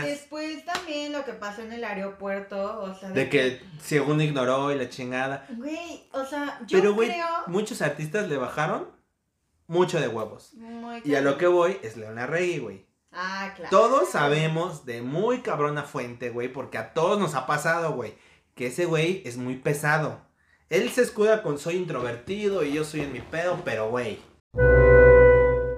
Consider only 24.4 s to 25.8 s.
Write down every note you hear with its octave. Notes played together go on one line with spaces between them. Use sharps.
B1 C3 B4